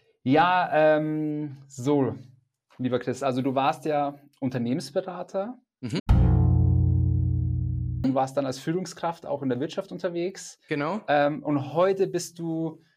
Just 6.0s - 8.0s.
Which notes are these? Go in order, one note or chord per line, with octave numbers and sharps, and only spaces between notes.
B1 F2